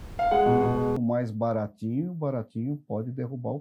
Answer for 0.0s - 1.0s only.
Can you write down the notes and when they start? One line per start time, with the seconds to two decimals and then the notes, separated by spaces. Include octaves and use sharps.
0.19 F5
0.31 G#3 F#5
0.46 B2
0.61 B2
0.75 G#3